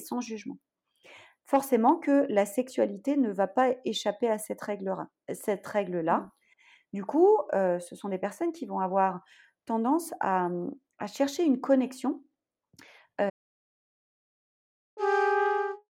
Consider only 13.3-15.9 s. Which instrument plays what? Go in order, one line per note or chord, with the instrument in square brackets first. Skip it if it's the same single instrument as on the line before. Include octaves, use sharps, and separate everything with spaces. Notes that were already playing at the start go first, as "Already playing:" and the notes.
[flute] G4 [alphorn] G#4